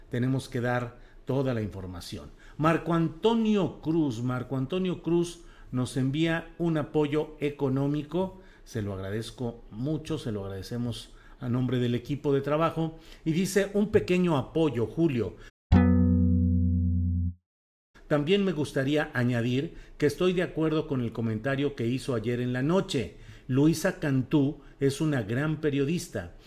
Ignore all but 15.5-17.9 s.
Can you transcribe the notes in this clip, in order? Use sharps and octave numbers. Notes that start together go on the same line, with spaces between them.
F2 F#3 B3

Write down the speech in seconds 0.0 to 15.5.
Tenemos que dar toda la información. Marco Antonio Cruz, Marco Antonio Cruz nos envía un apoyo económico, se lo agradezco mucho, se lo agradecemos a nombre del equipo de trabajo y dice un pequeño apoyo, Julio.